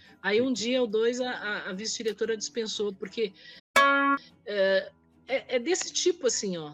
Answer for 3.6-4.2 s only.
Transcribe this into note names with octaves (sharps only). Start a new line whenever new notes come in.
C#4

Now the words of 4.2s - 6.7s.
É, é, é, desse tipo, assim, ó.